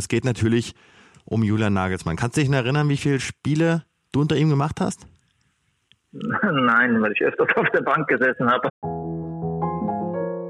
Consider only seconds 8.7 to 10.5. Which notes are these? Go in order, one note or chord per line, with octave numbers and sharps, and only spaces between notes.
E2 F5 G#5
E3
E3
E2
F3 G#5 C6
G#2
F5 G#5
F3
A#4 C#5
F3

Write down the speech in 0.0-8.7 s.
Es geht natürlich um Julian Nagelsmann. Kannst du dich noch erinnern, wie viele Spiele du unter ihm gemacht hast? Nein, weil ich öfters auf der Bank gesessen habe.